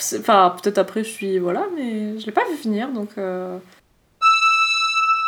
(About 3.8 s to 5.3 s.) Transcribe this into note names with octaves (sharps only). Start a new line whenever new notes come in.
E6